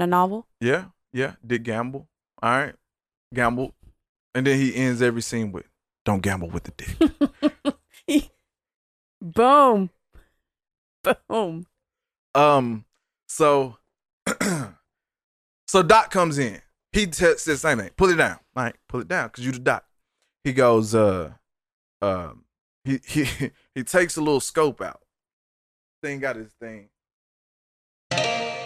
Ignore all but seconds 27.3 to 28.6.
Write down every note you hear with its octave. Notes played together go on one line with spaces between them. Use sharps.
F3
D#4
A#3